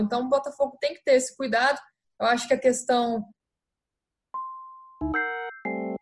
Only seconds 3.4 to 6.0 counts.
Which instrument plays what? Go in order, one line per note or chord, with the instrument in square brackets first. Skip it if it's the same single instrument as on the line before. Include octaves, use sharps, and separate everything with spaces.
[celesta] C6
[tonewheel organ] D2 E4 [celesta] D#4
[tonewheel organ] A#4 F#5 [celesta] E6 G6 C7
[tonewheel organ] G3 A3 C4 [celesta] G#5 C7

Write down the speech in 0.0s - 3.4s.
Então, o Botafogo tem que ter esse cuidado. Eu acho que a questão